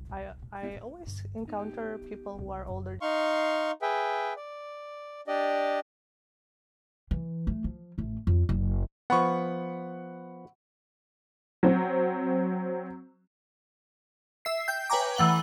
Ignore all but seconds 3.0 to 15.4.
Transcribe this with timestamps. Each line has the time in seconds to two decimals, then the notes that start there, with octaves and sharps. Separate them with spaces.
3.01 D#4 F5 C6 C#6
3.82 G#4 B4 E5 G5
4.36 D5
5.27 D4 G4 D5 D#5
7.11 E3
7.47 A3
7.64 F3
7.98 A1 A3
8.27 F2
8.49 F#1
9.10 F3 B3 F#5 B5 C#6
11.63 F#3 C4
14.45 E5 C7
14.68 G5 G6
14.90 B4 C#5 G5 G#5 A#5 D6
15.16 E3 A3 F#5 F#7 G7